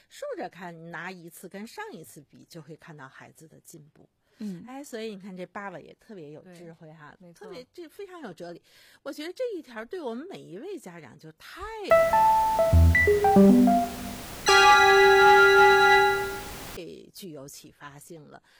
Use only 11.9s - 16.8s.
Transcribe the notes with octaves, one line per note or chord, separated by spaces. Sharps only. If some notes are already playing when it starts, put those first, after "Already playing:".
E5
A5
E5
E2
B6
G#4
G5
G3
B3
F5
G4 G#5 F6 B6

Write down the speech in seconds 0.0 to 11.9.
竖着看，你拿一次跟上一次比，就会看到孩子的进步。嗯哎，所以你看这爸爸也特别有智慧哈没，特别这非常有哲理。我觉得这一条对我们每一位家长就太